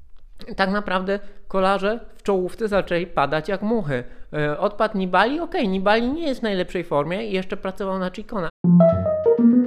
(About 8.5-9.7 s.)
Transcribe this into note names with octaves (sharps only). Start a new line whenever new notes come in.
F3
E5
F#2
D#5
A#4
A#3
B3